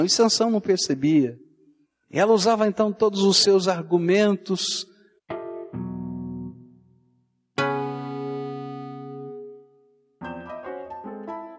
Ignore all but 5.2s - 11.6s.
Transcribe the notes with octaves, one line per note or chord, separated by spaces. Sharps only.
F4 G4 A4 D#5 E5
E2 B2 F#3
C#3 B3 C#4 G#4 B4
E2 F3 C4 D5 G6 E7
D#5 E5 B5 D6
C#4 F#4 C5 C#5
D#5 A5
G#3 C4 A4
E4 A5 B5